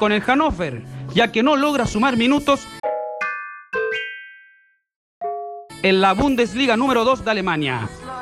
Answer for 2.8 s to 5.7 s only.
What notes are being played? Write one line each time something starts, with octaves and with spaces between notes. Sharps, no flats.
B4 C5 D5 D#5 G#5
D6 F#6 G6 A6 C7 D#7
A4 B4 C6 G6 E7
G6 B6 C#7 D#7 F7 G7
G#4 F5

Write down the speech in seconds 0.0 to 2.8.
con el Hannover, ya que no logra sumar minutos